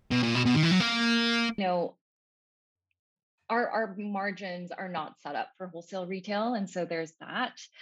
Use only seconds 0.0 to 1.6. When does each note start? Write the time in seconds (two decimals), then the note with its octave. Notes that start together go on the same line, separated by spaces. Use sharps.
0.11 B2
0.23 A#2
0.35 B2
0.46 B2
0.54 D#3
0.63 E3
0.71 F#3
0.80 A#3